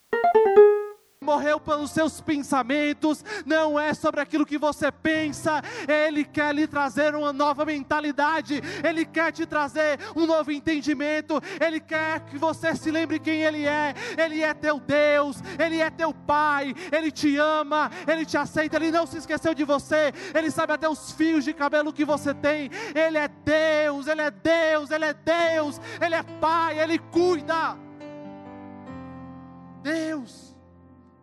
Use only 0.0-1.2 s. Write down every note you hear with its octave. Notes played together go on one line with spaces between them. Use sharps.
A#4
F5
A4
G4
G#4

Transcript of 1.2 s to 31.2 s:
morreu pelos seus pensamentos pensamentos, não é sobre aquilo que você pensa. Ele quer lhe trazer uma nova mentalidade, Ele quer te trazer um novo entendimento, Ele quer que você se lembre quem Ele é. Ele é teu Deus, Ele é teu Pai, Ele te ama, Ele te aceita, Ele não se esqueceu de você, Ele sabe até os fios de cabelo que você tem. Ele é Deus, Ele é Deus, Ele é Deus, Ele é Pai, Ele cuida. Deus